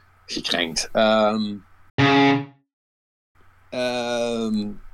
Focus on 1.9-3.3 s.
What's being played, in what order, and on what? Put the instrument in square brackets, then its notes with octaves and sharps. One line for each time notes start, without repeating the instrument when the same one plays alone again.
[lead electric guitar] C#3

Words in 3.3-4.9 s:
ehm,